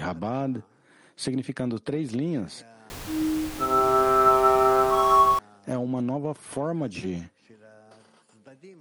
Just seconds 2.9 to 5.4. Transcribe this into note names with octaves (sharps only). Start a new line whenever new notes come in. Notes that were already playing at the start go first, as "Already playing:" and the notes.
D#4
C3 E6
C#6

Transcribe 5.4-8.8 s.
é uma nova forma de,